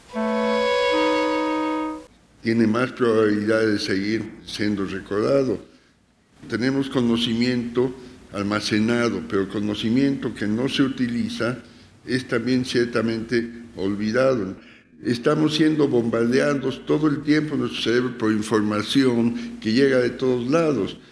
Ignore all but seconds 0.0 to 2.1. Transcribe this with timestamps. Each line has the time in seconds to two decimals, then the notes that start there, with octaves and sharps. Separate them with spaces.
0.15 A3 B4 C#5
0.91 D#4